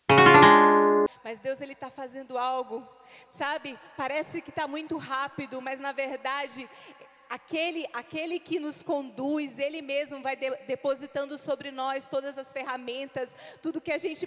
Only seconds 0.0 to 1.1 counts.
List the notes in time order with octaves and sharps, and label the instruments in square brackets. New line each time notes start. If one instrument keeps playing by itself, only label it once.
[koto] C#3
F#4
F4
D4
G#3